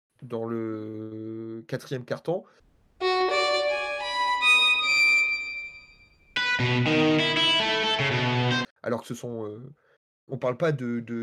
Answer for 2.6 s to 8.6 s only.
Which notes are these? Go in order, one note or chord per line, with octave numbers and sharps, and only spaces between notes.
F#4
D5
G#5
B5
D#6
D7
B4
B2
D#3
E4
E4
A3
A4
C#3
B2
C5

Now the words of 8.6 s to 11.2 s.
alors que ce sont, on parle pas de,